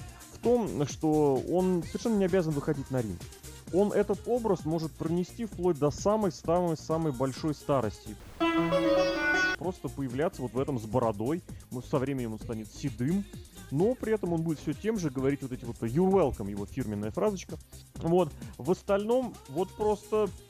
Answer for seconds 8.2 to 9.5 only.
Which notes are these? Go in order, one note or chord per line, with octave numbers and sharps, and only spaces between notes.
E4
E3
C#5
D#4
F#4
D4
F#4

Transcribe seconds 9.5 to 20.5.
Просто появляться вот в этом с бородой. Со временем он станет седым но при этом он будет все тем же говорить вот эти вот you're welcome, его фирменная фразочка. Вот. В остальном вот просто